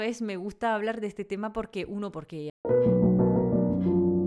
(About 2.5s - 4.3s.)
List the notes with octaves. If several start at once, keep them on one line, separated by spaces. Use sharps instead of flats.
A#4
B2 B4
B1
B1
B2 A#4
B2 A#4
B1 D5
F#2
F3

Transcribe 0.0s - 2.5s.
vez me gusta hablar de este tema porque, uno, porque